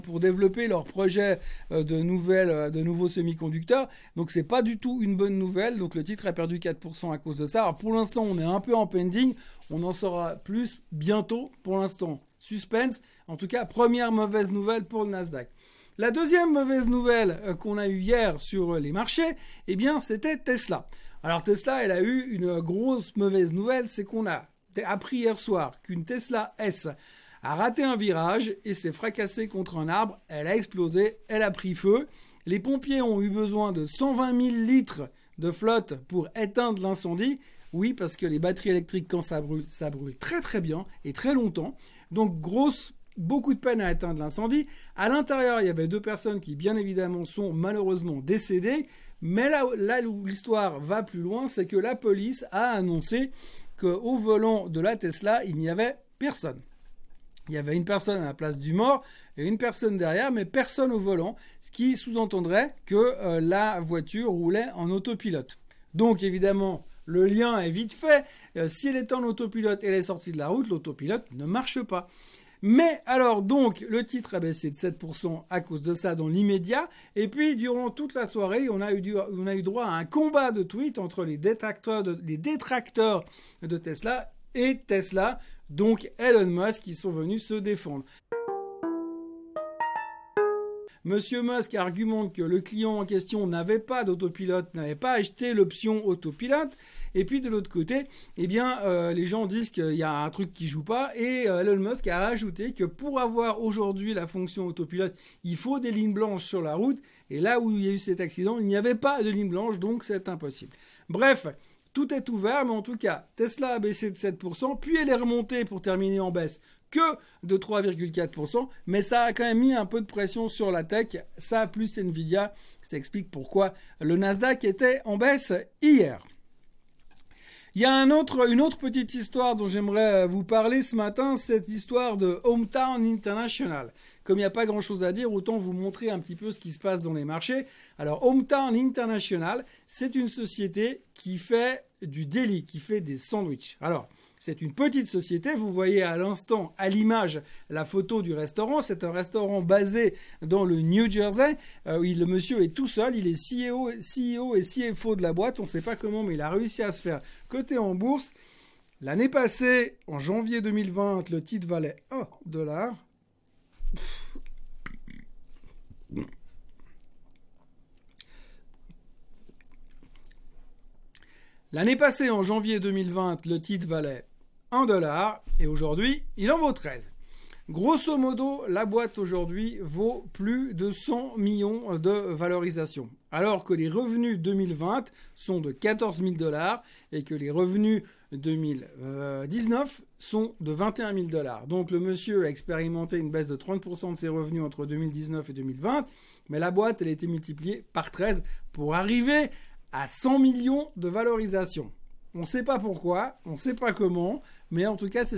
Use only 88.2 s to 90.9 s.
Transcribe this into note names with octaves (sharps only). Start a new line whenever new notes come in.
A#4
G4
E4
D#5
A#5
A5
G#4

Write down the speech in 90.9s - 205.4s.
Monsieur Musk argumente que le client en question n'avait pas d'autopilote, n'avait pas acheté l'option autopilote, et puis de l'autre côté, eh bien, euh, les gens disent qu'il y a un truc qui joue pas, et euh, Elon Musk a rajouté que pour avoir aujourd'hui la fonction autopilote, il faut des lignes blanches sur la route, et là où il y a eu cet accident, il n'y avait pas de lignes blanches, donc c'est impossible. Bref, tout est ouvert, mais en tout cas, Tesla a baissé de 7%, puis elle est remontée pour terminer en baisse que de 3,4%, mais ça a quand même mis un peu de pression sur la tech. Ça plus Nvidia, ça explique pourquoi le Nasdaq était en baisse hier. Il y a un autre, une autre petite histoire dont j'aimerais vous parler ce matin, cette histoire de Hometown International. Comme il n'y a pas grand chose à dire, autant vous montrer un petit peu ce qui se passe dans les marchés. Alors, Hometown International, c'est une société qui fait du deli, qui fait des sandwichs. Alors, c'est une petite société. Vous voyez à l'instant, à l'image, la photo du restaurant. C'est un restaurant basé dans le New Jersey. Euh, il, le monsieur est tout seul. Il est CEO, CEO et CFO de la boîte. On ne sait pas comment, mais il a réussi à se faire coter en bourse. L'année passée, en janvier 2020, le titre valait 1 dollar. L'année passée, en janvier 2020, le titre valait 1 dollar et aujourd'hui, il en vaut 13. Grosso modo, la boîte aujourd'hui vaut plus de 100 millions de valorisation. Alors que les revenus 2020 sont de 14 000 dollars et que les revenus 2019 sont de 21 000 dollars. Donc le monsieur a expérimenté une baisse de 30% de ses revenus entre 2019 et 2020, mais la boîte, elle a été multipliée par 13 pour arriver à 100 millions de valorisation. On ne sait pas pourquoi, on ne sait pas comment, mais en tout cas, c'est